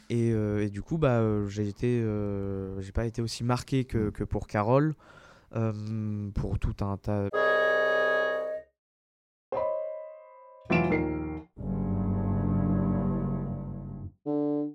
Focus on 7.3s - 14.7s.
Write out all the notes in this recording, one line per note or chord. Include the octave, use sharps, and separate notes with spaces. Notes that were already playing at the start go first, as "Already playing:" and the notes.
C2 G#4 C#5 D#5
C5 C#5 D#5 B5
F1 E3 F#3 F4 D7 E7
A#1 D#2 A#4 C7
F#1 G2
D3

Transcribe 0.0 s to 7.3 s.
et, euh, et du coup, bah, j'ai été, euh, j'ai pas été aussi marqué que, que pour Carole, euh, pour tout un tas.